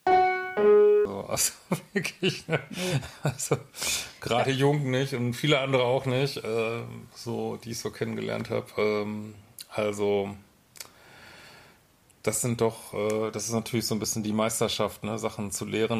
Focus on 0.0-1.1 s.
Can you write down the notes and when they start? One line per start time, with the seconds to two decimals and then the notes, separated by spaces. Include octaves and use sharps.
0.07 F#4
0.57 G#3